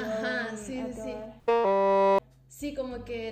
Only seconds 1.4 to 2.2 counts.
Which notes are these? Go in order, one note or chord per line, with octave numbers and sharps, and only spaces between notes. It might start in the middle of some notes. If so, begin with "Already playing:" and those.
A#3
G3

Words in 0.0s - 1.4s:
Ajá, sí, sí.